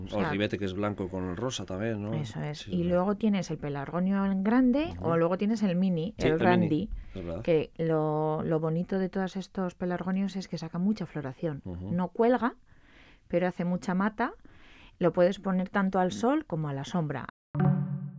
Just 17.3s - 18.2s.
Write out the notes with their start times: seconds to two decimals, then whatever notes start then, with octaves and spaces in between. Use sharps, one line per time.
17.55 D3
17.60 F#3
17.65 C#3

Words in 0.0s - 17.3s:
o o sea, el ribete que es blanco con el rosa también, ¿no? Eso es. Sí, y luego tienes el pelargonio en grande o luego tienes el mini, Sí, el, mini, randy. verdad. Que lo, lo bonito de todos estos pelargonios es que saca mucha floración. No cuelga, pero hace mucha mata. Lo puedes poner tanto al sol como a la sombra.